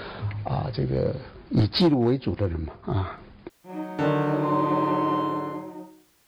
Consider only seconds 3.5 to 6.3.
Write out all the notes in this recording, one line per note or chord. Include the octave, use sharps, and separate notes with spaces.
F#3 D#4
D3 D#3
G#2 C6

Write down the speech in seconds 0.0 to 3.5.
啊，这个以记录为主的人嘛啊，